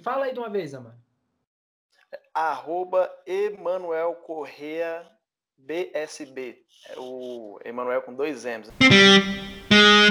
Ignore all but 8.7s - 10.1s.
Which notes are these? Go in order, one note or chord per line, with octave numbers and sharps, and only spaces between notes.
C4
G3
G#3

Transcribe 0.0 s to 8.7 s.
Fala aí de uma vez, Emmanuel. Arroba Emanuel Correa BSB. É o Emanuel com dois M's.